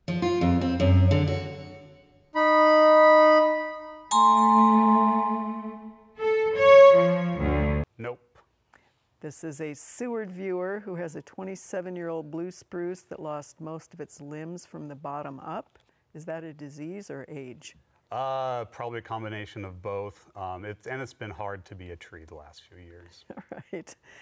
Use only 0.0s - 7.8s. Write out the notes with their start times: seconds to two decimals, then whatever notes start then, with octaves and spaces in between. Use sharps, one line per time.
0.08 F3
0.22 F4
0.41 F2
0.61 C4
0.80 F#2
1.11 D3
1.27 F#4
2.35 D#4 B5
4.11 A3 G#5 A#5 C6
6.18 A4
6.54 C#5
6.94 F3
7.38 D2